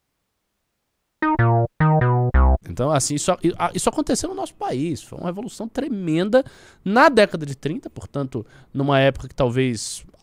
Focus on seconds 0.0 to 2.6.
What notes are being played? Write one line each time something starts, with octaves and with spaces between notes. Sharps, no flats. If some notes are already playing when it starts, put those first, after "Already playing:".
D#4
A#2
D#3
B2
C2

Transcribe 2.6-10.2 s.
Então, assim, isso, isso aconteceu no nosso país. Foi uma revolução tremenda na década de 30, portanto, numa época que talvez